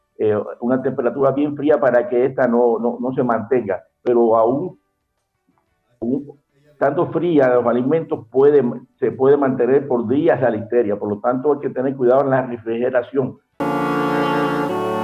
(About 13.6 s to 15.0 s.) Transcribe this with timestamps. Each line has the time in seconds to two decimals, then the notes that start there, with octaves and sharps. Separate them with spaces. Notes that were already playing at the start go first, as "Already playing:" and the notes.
Already playing: D3 F3 A#3 C#4
14.69 A2 F#3 A3 D4 F#4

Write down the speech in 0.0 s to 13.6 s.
eh, una temperatura bien fría para que esta no, no, no se mantenga. Pero aún tanto fría los alimentos se puede mantener por días la listeria, por lo tanto hay que tener cuidado en la refrigeración